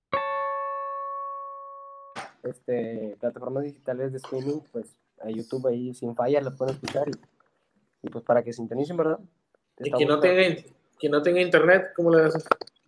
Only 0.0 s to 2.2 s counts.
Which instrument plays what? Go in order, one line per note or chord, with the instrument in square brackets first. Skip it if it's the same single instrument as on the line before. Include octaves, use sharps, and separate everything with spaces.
[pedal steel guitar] C#5 A5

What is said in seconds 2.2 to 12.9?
este, plataformas digitales de streaming, pues a YouTube ahí sin falla las pueden escuchar y, y pues para que sintonicen, ¿verdad? Y quien no, tenga, quien no tenga internet, ¿cómo le haces?